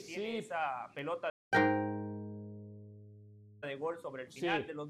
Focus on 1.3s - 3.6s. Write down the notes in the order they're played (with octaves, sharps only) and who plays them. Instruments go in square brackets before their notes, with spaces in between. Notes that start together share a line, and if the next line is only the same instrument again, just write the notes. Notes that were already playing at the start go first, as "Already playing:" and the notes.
[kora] G#2 A#4 G5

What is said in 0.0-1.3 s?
sí. tiene esa pelota